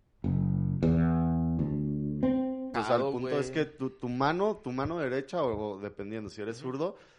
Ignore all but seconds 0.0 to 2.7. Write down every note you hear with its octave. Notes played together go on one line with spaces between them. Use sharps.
F#1
E2
D2
C4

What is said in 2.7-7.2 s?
o sea, el punto es que tu, tu mano, tu mano derecha, o, o dependiendo si eres zurdo,